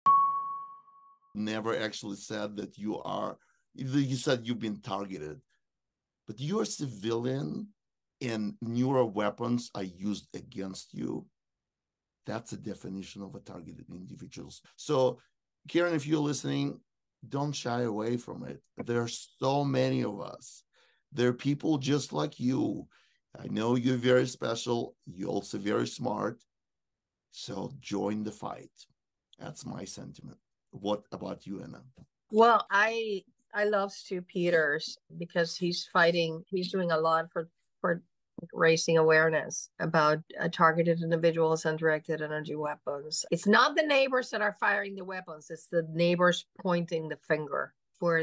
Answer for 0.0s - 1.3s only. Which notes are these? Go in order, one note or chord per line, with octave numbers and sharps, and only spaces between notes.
C#6